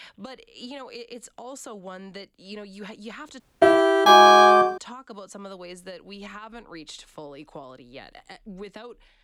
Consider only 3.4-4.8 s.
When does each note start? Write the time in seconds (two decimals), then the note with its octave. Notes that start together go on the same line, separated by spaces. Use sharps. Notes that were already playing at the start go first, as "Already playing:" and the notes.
3.62 E4 G4
4.06 G#3 F#4 G#5 D6 G6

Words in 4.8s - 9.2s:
talk about some of the ways that we haven't reached full equality yet, uh, without